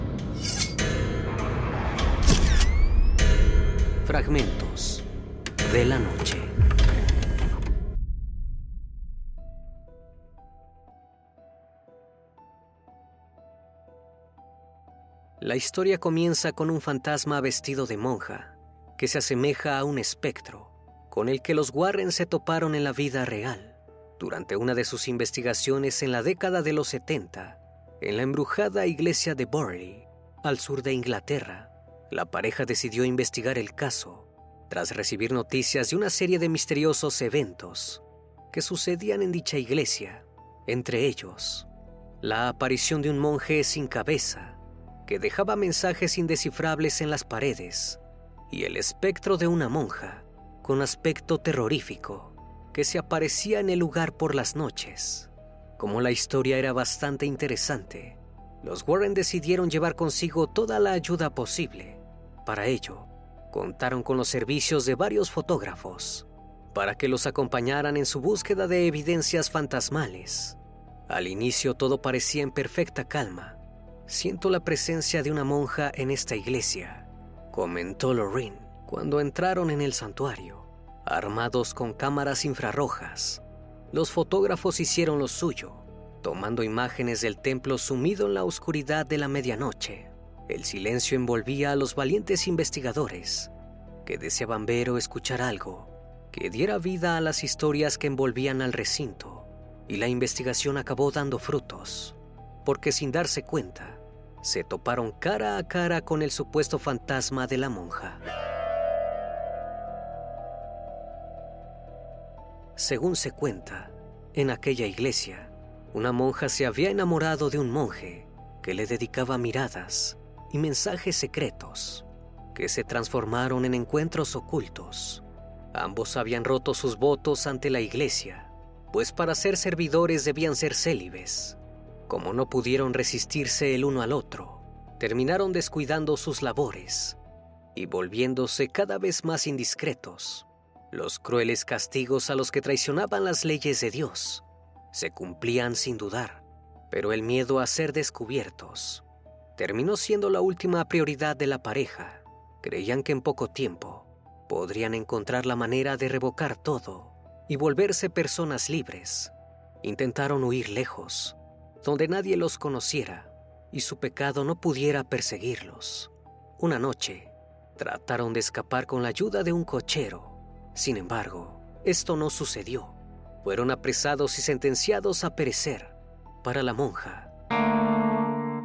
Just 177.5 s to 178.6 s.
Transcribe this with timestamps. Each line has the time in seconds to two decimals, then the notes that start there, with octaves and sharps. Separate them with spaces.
177.51 D3 A3 A#3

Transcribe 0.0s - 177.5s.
Fragmentos de la noche. La historia comienza con un fantasma vestido de monja, que se asemeja a un espectro, con el que los Warren se toparon en la vida real, durante una de sus investigaciones en la década de los 70, en la embrujada iglesia de Borley, al sur de Inglaterra. La pareja decidió investigar el caso tras recibir noticias de una serie de misteriosos eventos que sucedían en dicha iglesia, entre ellos la aparición de un monje sin cabeza que dejaba mensajes indescifrables en las paredes y el espectro de una monja con aspecto terrorífico que se aparecía en el lugar por las noches. Como la historia era bastante interesante, los Warren decidieron llevar consigo toda la ayuda posible para ello, contaron con los servicios de varios fotógrafos para que los acompañaran en su búsqueda de evidencias fantasmales. Al inicio todo parecía en perfecta calma. Siento la presencia de una monja en esta iglesia, comentó Lorraine cuando entraron en el santuario, armados con cámaras infrarrojas. Los fotógrafos hicieron lo suyo, tomando imágenes del templo sumido en la oscuridad de la medianoche. El silencio envolvía a los valientes investigadores, que deseaban ver o escuchar algo que diera vida a las historias que envolvían al recinto, y la investigación acabó dando frutos, porque sin darse cuenta, se toparon cara a cara con el supuesto fantasma de la monja. Según se cuenta, en aquella iglesia, una monja se había enamorado de un monje que le dedicaba miradas y mensajes secretos que se transformaron en encuentros ocultos. Ambos habían roto sus votos ante la iglesia, pues para ser servidores debían ser célibes. Como no pudieron resistirse el uno al otro, terminaron descuidando sus labores y volviéndose cada vez más indiscretos. Los crueles castigos a los que traicionaban las leyes de Dios se cumplían sin dudar, pero el miedo a ser descubiertos terminó siendo la última prioridad de la pareja. Creían que en poco tiempo podrían encontrar la manera de revocar todo y volverse personas libres. Intentaron huir lejos, donde nadie los conociera y su pecado no pudiera perseguirlos. Una noche, trataron de escapar con la ayuda de un cochero. Sin embargo, esto no sucedió. Fueron apresados y sentenciados a perecer. Para la monja,